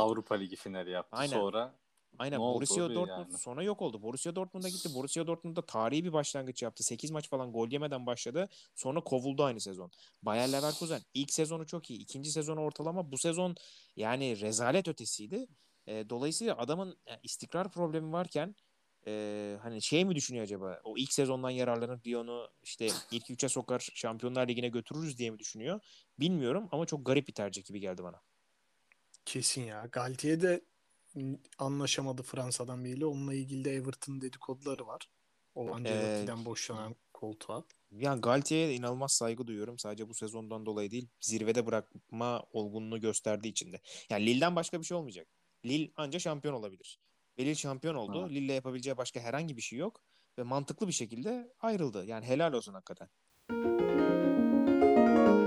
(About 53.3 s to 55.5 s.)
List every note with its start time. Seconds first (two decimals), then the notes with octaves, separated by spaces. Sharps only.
53.49 A#3 A#4
53.64 F4
53.79 F3 G#4
53.89 F4
53.93 C#4
53.98 D#4
54.08 F3
54.23 C#4
54.37 A#3
54.52 C#4
54.67 C#4 F4
54.81 G#4 F5
54.96 A#3 D#5
55.06 A#4
55.12 D#4 C#5
55.26 G#3 A#4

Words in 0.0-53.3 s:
Avrupa Ligi finali yaptı. Aynen. Sonra Aynen Ne Borussia Dortmund yani? sonra yok oldu. Borussia Dortmund'a gitti. Borussia Dortmund'da tarihi bir başlangıç yaptı. 8 maç falan gol yemeden başladı. Sonra kovuldu aynı sezon. Bayer Leverkusen ilk sezonu çok iyi. ikinci sezonu ortalama. Bu sezon yani rezalet ötesiydi. E, dolayısıyla adamın yani istikrar problemi varken e, hani şey mi düşünüyor acaba? O ilk sezondan yararlanıp Lyon'u işte ilk üçe sokar Şampiyonlar Ligi'ne götürürüz diye mi düşünüyor? Bilmiyorum ama çok garip bir tercih gibi geldi bana. Kesin ya. Galtier de anlaşamadı Fransa'dan biriyle. Onunla ilgili de Everton dedikoduları var. O Ancelotti'den boşlanan koltuğa. Yani Galtier'e inanılmaz saygı duyuyorum. Sadece bu sezondan dolayı değil. Zirvede bırakma olgunluğu gösterdiği için de. Yani Lille'den başka bir şey olmayacak. Lille anca şampiyon olabilir. Ve Lille şampiyon oldu. Ha. Lille'le yapabileceği başka herhangi bir şey yok. Ve mantıklı bir şekilde ayrıldı. Yani helal olsun hakikaten.